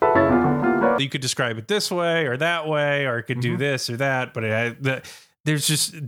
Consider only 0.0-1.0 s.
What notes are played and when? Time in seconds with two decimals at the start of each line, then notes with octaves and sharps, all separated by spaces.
0.02 F#4 A4 B4 E5 A5 B5
0.15 F#1 C#3 E4 C#5 A6
0.29 E2 B3 F4
0.44 D3 B3 D4
0.62 A#3 B3 E4 F4 G4
0.81 A#3 A#4 B4 C#5 D5 F#5